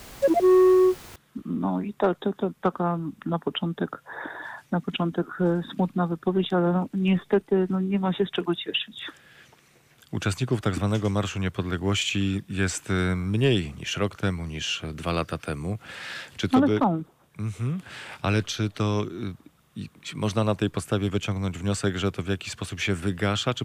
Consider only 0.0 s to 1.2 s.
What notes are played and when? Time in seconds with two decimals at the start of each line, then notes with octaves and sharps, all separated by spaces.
0.23 C#5
0.29 E4
0.35 F5
0.42 F#4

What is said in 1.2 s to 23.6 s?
No i to, to, to taka na początek, na początek e, smutna wypowiedź, ale no, niestety no, nie ma się z czego cieszyć. Uczestników tak zwanego Marszu Niepodległości jest y, mniej niż rok temu, niż dwa lata temu. Czy to Ale by... są. Mhm. Ale czy to i- można na tej podstawie wyciągnąć wniosek, że to w jakiś sposób się wygasza, czy